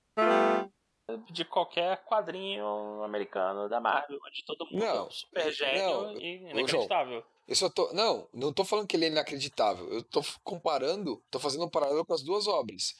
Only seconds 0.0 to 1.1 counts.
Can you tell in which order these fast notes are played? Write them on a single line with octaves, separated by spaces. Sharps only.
A3 F4 B3 G3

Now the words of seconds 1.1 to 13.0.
de qualquer quadrinho americano da Marvel, onde todo mundo Não, é um super gênio não, e João, inacreditável. Eu só tô. Não, não tô falando que ele é inacreditável. Eu tô comparando, tô fazendo um paralelo com as duas obras.